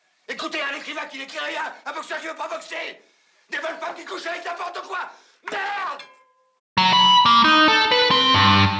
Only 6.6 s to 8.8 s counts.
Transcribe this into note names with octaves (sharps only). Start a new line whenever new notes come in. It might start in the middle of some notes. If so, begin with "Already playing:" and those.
F#3
B5
A#3
D#4
A4
B4
C4
G2